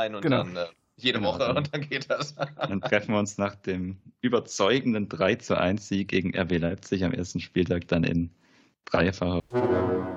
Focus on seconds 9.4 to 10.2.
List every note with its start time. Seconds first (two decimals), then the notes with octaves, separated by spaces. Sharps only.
9.53 B2
9.60 A2
9.67 F#2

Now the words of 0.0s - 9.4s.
ein und genau. dann äh, jede genau, Woche und dann geht das. dann treffen wir uns nach dem überzeugenden 3 zu 1 Sieg gegen RB Leipzig am ersten Spieltag dann in dreifacher